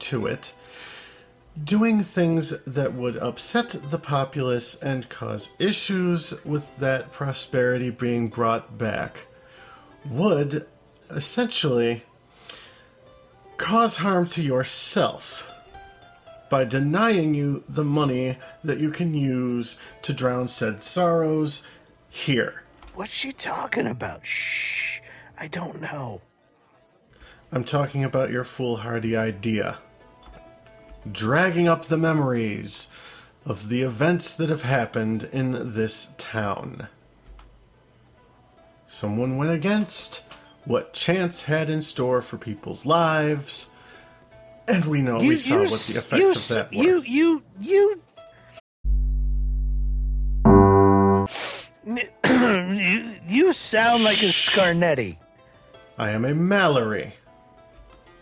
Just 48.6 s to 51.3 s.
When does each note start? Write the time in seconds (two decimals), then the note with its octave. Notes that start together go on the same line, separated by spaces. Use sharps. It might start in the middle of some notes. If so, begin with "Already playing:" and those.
48.84 G1
50.45 G2